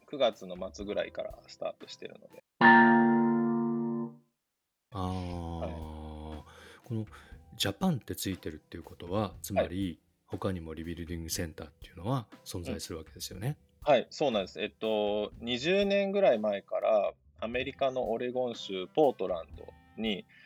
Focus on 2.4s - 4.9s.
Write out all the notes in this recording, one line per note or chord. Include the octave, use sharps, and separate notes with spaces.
D3 A#3 F4 A#4 G5 A#5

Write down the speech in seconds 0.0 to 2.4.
9月の末ぐらいからスタートしてるので。